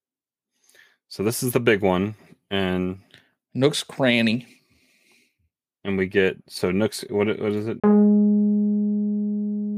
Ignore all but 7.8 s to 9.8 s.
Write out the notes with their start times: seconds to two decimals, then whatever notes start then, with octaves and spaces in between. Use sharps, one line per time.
7.84 G#3